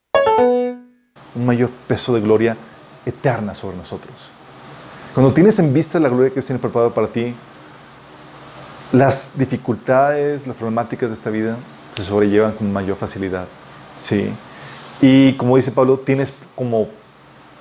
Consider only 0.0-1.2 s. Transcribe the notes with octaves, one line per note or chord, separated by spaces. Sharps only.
C#5
A4
B3